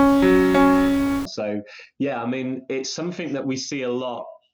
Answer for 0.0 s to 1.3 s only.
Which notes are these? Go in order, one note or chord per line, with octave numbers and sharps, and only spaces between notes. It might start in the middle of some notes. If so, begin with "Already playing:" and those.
Already playing: C#4
F#3
C#4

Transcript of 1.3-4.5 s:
So, yeah, I mean, it's something that we see a lot